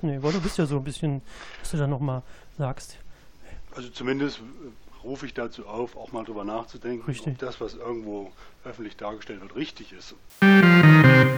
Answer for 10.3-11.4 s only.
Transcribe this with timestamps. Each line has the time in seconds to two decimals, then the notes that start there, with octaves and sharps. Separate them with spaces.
10.42 G3
10.63 F3
10.83 D#3
11.04 C3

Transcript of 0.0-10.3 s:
Nee, weil du bist ja so ein bisschen, was du da nochmal sagst. Also zumindest rufe ich dazu auf, auch mal drüber nachzudenken, richtig. ob das, was irgendwo öffentlich dargestellt wird, richtig ist.